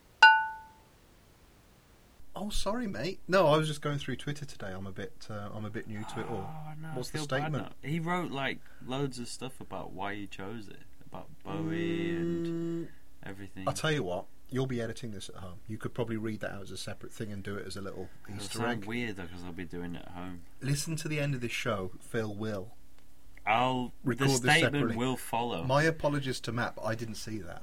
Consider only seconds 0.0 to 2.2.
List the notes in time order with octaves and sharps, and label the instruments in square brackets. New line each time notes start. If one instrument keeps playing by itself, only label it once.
[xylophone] A5 F#6 F7